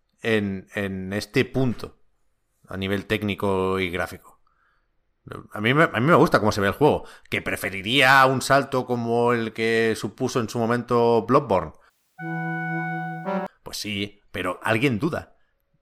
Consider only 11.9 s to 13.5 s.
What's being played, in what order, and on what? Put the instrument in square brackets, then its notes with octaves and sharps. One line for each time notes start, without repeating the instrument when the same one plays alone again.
[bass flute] E3 [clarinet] F#5
[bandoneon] F#3 G3 [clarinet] F#4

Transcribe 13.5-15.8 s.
Pues sí, pero alguien duda